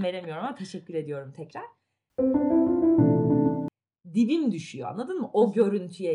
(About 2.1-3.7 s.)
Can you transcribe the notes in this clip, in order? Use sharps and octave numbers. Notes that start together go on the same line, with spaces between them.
C4
D4
E4
F4
E4
C3 E3 A3 D4
D4
D4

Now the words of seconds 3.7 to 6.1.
Dibim düşüyor anladın mı? O görüntüye